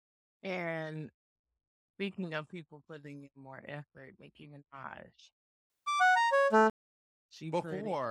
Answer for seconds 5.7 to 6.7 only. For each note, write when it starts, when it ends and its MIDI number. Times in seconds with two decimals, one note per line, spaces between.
5.87 5.99 86
6.00 6.14 78
6.16 6.29 82
6.32 6.47 73
6.52 6.67 57